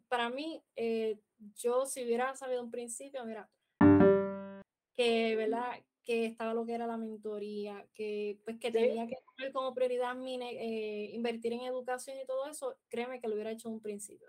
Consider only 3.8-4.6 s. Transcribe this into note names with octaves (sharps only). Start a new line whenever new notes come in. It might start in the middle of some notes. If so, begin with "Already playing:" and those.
G2
G3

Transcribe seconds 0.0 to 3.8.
Para mí, eh, yo si hubiera sabido un principio, mira,